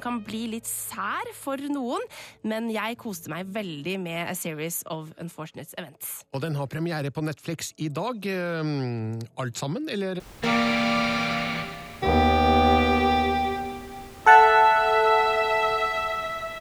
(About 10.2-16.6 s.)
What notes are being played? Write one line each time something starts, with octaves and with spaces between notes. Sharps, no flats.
E3 G3 A#3 D5 F5 G5 D6
D#2 B3 G4
A4 E5 F#5 A5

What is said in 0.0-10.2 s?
kan bli litt sær for noen, men jeg koste meg veldig med A Series of Unfortunate Events. Og den har premiere på Netflix i dag. eh, Alt sammen, eller